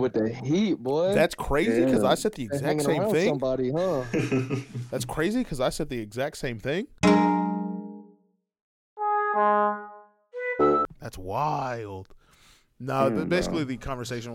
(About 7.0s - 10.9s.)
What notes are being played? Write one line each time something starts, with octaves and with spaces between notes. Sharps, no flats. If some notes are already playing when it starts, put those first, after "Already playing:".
F#3 G#3 D4 G#4 A#4 D#5
G#4
G#3
B4
D2 E6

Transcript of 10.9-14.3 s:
That's wild. No, th- basically the conversation